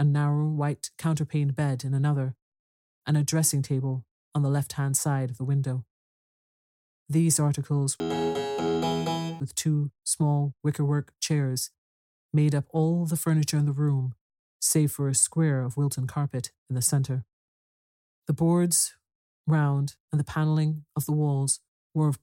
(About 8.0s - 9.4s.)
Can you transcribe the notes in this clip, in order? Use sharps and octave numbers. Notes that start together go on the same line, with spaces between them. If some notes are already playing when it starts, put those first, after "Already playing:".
Already playing: E2
C#3
C#3
E2
E3
E3